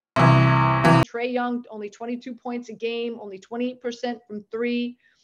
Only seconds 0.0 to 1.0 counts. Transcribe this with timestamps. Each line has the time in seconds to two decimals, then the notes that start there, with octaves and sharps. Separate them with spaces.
0.16 C2 C3 E3
0.84 C3 E3